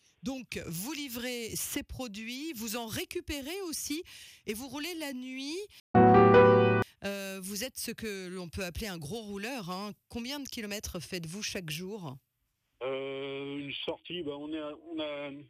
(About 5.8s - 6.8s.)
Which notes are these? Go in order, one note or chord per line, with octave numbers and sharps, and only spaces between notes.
A2 F#3 B3 F#4
G4
B4